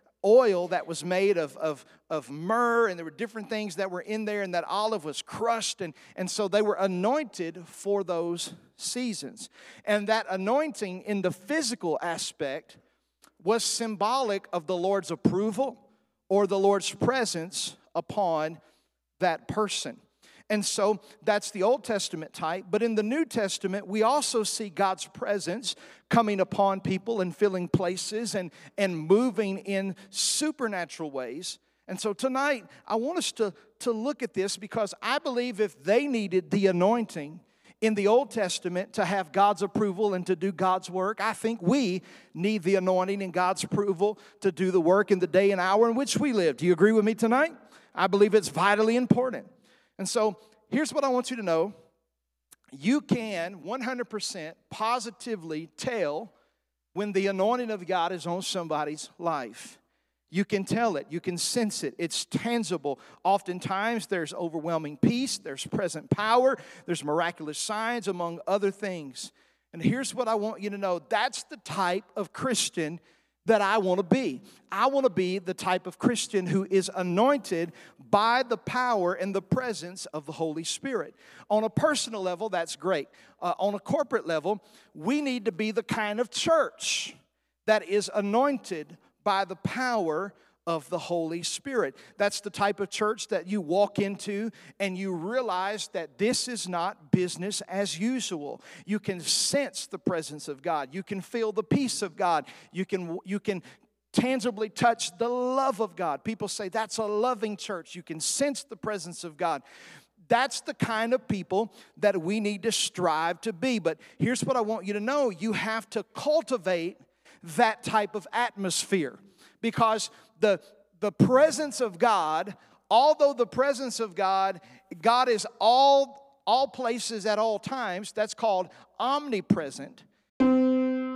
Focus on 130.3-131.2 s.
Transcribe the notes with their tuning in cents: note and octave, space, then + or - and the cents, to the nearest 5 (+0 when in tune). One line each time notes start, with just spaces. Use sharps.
C4 -25